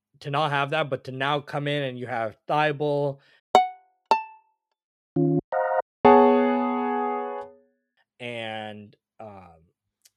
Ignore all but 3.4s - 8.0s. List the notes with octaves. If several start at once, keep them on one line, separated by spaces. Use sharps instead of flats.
F#5
A5
D#3 C#4 F4
C5 D#5 F5 F#5 A#5
B3 G#4 C#5 F#5 A5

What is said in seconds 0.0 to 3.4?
to not have that, but to now come in and you have Thybulle